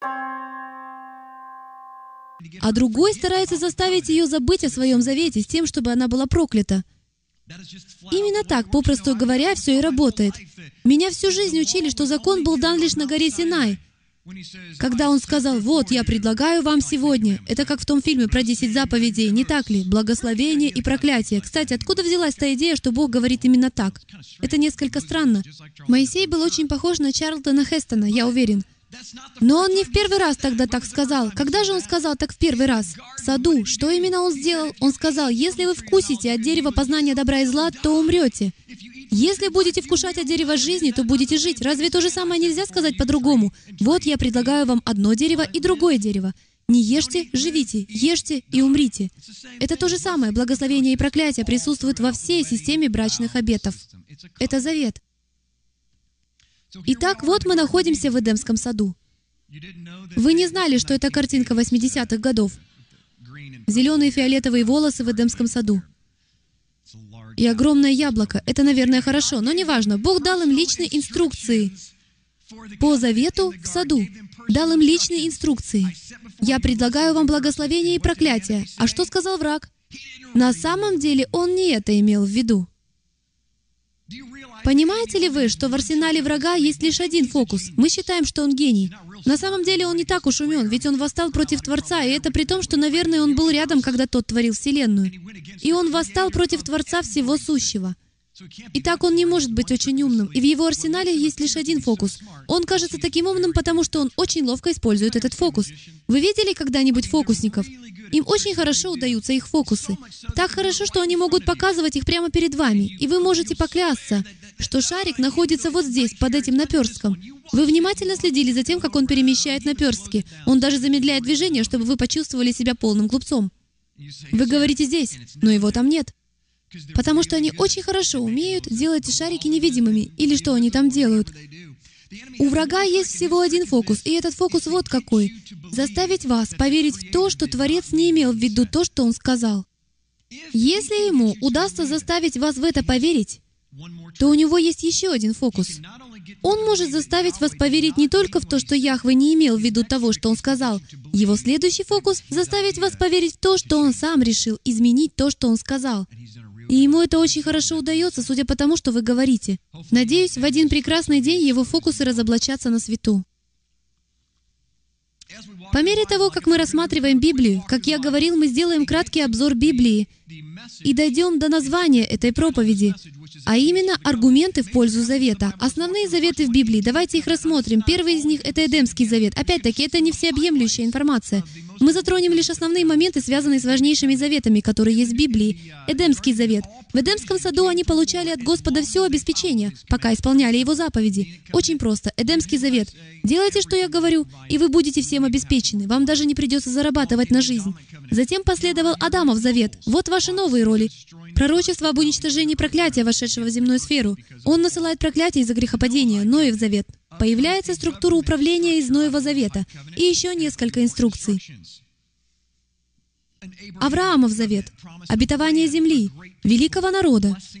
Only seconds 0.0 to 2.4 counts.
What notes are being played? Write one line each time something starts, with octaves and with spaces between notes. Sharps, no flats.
C4 C#5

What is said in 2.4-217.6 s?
а другой старается заставить ее забыть о своем завете, с тем, чтобы она была проклята. Именно так, попросту говоря, все и работает. Меня всю жизнь учили, что закон был дан лишь на горе Синай. Когда он сказал, «Вот, я предлагаю вам сегодня», это как в том фильме про 10 заповедей, не так ли? Благословение и проклятие. Кстати, откуда взялась та идея, что Бог говорит именно так? Это несколько странно. Моисей был очень похож на Чарлтона Хестона, я уверен. Но он не в первый раз тогда так сказал. Когда же он сказал так в первый раз? В саду. Что именно он сделал? Он сказал, если вы вкусите от дерева познания добра и зла, то умрете. Если будете вкушать от дерева жизни, то будете жить. Разве то же самое нельзя сказать по-другому? Вот я предлагаю вам одно дерево и другое дерево. Не ешьте, живите, ешьте и умрите. Это то же самое. Благословение и проклятие присутствуют во всей системе брачных обетов. Это завет. Итак, вот мы находимся в Эдемском саду. Вы не знали, что это картинка 80-х годов. Зеленые фиолетовые волосы в Эдемском саду. И огромное яблоко. Это, наверное, хорошо, но неважно. Бог дал им личные инструкции по завету в саду. Дал им личные инструкции. Я предлагаю вам благословение и проклятие. А что сказал враг? На самом деле он не это имел в виду. Понимаете ли вы, что в арсенале врага есть лишь один фокус? Мы считаем, что он гений. На самом деле он не так уж умен, ведь он восстал против Творца, и это при том, что, наверное, он был рядом, когда тот творил Вселенную. И он восстал против Творца всего сущего. Итак, он не может быть очень умным, и в его арсенале есть лишь один фокус. Он кажется таким умным, потому что он очень ловко использует этот фокус. Вы видели когда-нибудь фокусников? Им очень хорошо удаются их фокусы. Так хорошо, что они могут показывать их прямо перед вами, и вы можете поклясться, что шарик находится вот здесь, под этим наперстком. Вы внимательно следили за тем, как он перемещает наперстки. Он даже замедляет движение, чтобы вы почувствовали себя полным глупцом. Вы говорите здесь, но его там нет. Потому что они очень хорошо умеют делать шарики невидимыми, или что они там делают. У врага есть всего один фокус, и этот фокус вот какой. Заставить вас поверить в то, что Творец не имел в виду то, что Он сказал. Если ему удастся заставить вас в это поверить, то у него есть еще один фокус. Он может заставить вас поверить не только в то, что Яхве не имел в виду того, что он сказал. Его следующий фокус— заставить вас поверить в то, что он сам решил изменить то, что он сказал. И ему это очень хорошо удается, судя по тому, что вы говорите. Надеюсь, в один прекрасный день его фокусы разоблачатся на свету. По мере того, как мы рассматриваем Библию, как я говорил, мы сделаем краткий обзор Библии и дойдем до названия этой проповеди, а именно аргументы в пользу завета. Основные заветы в Библии, давайте их рассмотрим. Первый из них— это Эдемский завет. Опять-таки, это не всеобъемлющая информация. Мы затронем лишь основные моменты, связанные с важнейшими заветами, которые есть в Библии. Эдемский завет. В Эдемском саду они получали от Господа все обеспечение, пока исполняли Его заповеди. Очень просто. Эдемский завет. Делайте, что я говорю, и вы будете всем обеспечены. Вам даже не придется зарабатывать на жизнь. Затем последовал Адамов завет. Вот ваши новые роли. Пророчество об уничтожении проклятия, вошедшего в земную сферу. Он насылает проклятие из-за грехопадения, Ноев завет. Появляется структура управления из Ноева завета и еще несколько инструкций. Авраамов завет, обетование земли, великого народа,